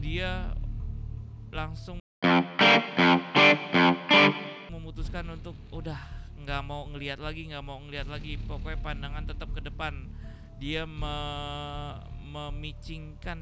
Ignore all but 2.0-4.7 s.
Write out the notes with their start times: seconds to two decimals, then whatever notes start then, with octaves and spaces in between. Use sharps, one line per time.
2.24 F2
2.61 D3 G3 A#3
2.99 F2
3.36 D3 G3 D4
3.74 F2
4.11 D3 G3 D4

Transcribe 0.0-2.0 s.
dia langsung